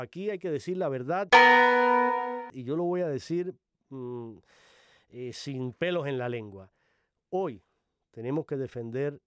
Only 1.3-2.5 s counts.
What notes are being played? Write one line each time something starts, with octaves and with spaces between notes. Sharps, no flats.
B3 A#4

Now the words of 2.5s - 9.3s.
y yo lo voy a decir mm, eh, sin pelos en la lengua. Hoy tenemos que defender